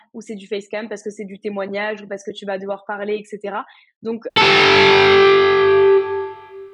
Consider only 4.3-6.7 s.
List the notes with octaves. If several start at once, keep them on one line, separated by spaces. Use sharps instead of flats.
G4 A4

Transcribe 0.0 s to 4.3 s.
où c'est du facecam parce que c'est du témoignage ou parce que tu vas devoir parler, etc. Donc,